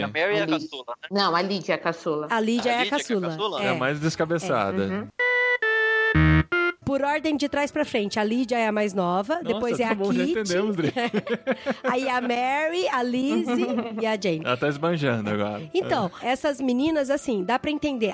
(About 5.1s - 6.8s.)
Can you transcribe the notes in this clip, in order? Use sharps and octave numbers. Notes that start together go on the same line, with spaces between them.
B4
A4
D#2
F4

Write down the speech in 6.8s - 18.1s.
Por ordem de trás pra frente, a Lydia é a mais nova, Nossa, depois é tá a bom, já Kit, entendemos, Dri. aí a Mary, a Lizzie e a Jane. Ela tá esbanjando agora. Então, essas meninas, assim, dá pra entender.